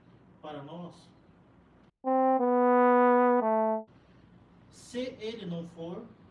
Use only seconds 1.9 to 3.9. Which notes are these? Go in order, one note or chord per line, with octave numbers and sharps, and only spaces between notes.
C4
B3
A3